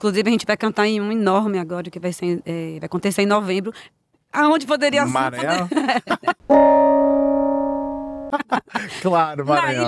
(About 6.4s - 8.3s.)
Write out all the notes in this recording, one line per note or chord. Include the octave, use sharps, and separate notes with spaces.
C#4 D5 D#5 A#5